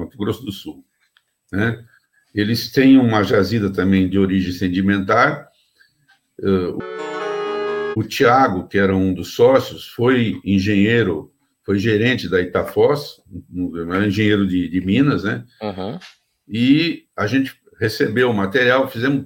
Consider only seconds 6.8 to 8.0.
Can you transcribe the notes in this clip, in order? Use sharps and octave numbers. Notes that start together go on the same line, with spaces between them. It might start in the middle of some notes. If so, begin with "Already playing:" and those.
Already playing: F#3 A4
D#3
F#4
D#3 G#4
D#2
D#2